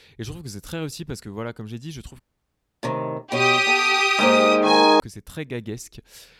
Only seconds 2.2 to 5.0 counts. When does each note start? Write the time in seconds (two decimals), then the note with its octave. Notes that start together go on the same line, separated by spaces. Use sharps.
2.83 A2 C3 D#3
3.32 B2 G4 C#5 D#6
3.67 B3 A4
4.19 G#2 G#3 A#3 C5
4.63 D#3 G#5